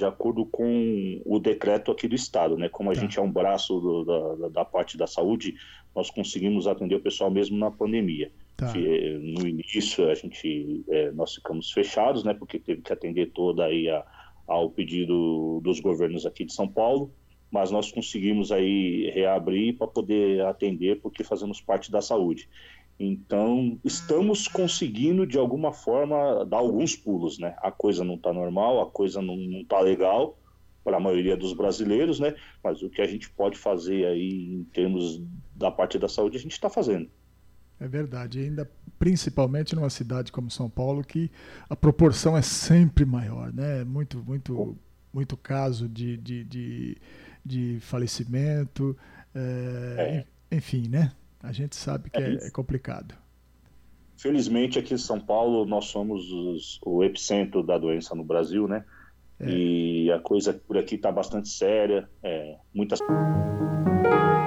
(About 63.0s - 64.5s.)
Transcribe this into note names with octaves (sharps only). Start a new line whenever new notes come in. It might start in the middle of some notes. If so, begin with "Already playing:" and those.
Already playing: G#4
D#3
G#2
D#3
F#2 F#4
A#4
D#3 G#4